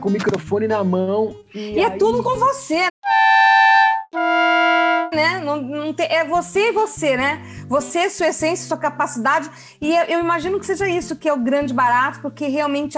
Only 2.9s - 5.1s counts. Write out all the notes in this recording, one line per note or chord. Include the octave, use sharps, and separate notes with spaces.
G5 A5
E4 F5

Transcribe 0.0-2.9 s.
com o microfone na mão. E, e é aí... é tudo com você,